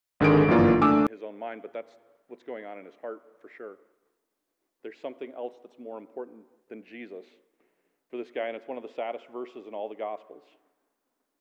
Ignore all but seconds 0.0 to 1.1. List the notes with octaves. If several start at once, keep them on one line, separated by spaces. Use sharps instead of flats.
G#1 D3 D#3 G#4 D7
G1 F#2 E3 A#3 F4 D5
A3 D4 G#5 D6 E6